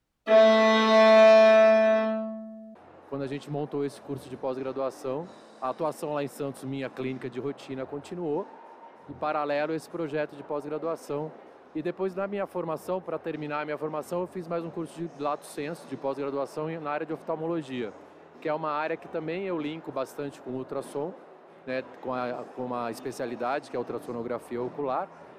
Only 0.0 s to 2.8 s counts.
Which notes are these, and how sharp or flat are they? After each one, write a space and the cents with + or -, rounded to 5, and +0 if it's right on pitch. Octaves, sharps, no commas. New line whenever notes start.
A3 +0 E5 +0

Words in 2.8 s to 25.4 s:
quando a gente montou esse curso de pós-graduação. A atuação lá em Santos, minha clínica de rotina, continuou. E paralelo esse projeto de pós-graduação. E depois da minha formação, para terminar a minha formação, eu fiz mais um curso de lato senso, de pós-graduação na área de oftalmologia, que é uma área que também eu linko bastante com ultrassom, né, com, a, com uma especialidade que é a ultrassonografia ocular.